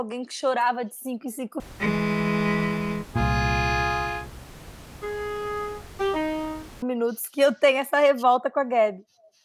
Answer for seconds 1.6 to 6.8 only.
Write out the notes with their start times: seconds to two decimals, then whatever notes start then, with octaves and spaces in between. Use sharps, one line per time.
1.80 E3 G#3
3.16 C2 A#2 F4 G#4
5.02 G#4
5.99 G4
6.13 D#4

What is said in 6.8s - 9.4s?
minutos que eu tenho essa revolta com a Gabi.